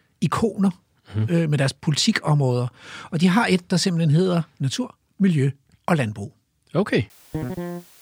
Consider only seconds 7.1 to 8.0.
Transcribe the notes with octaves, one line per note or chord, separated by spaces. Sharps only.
D#3
B2
F#3
F3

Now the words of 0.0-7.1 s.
ikoner. Mm. øh, med deres politikområder. Og de har et, der simpelthen hedder natur, miljø og landbrug. Okay.